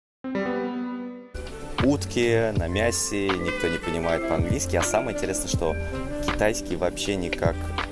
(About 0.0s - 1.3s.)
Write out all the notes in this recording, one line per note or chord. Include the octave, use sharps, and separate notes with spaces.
C4
G3
B3